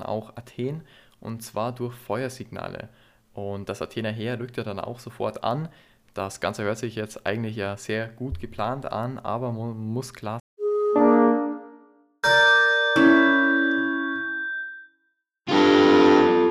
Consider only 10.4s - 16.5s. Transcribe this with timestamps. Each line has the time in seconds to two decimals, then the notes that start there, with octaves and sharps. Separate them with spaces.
10.59 G#4
10.96 A#3 D4
12.24 A#4 D5 G6
12.96 C#4 E4
15.49 G2 F4 A4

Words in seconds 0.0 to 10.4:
auch Athen und zwar durch Feuersignale. Und das Athener Heer rückte dann auch sofort an. Das Ganze hört sich jetzt eigentlich ja sehr gut geplant an, aber man muss klar